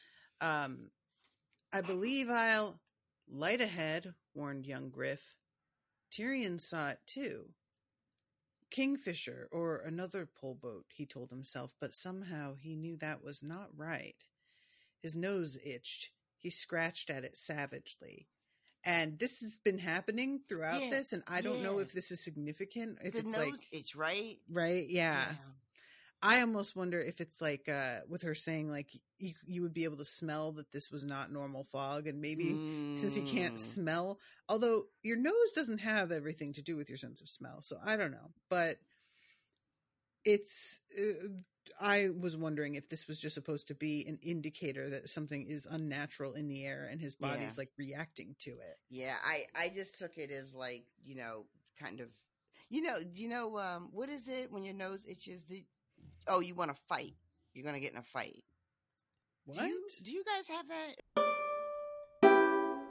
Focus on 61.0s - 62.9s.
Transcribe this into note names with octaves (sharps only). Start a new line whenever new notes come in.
D5
C#4 E4 G4 B4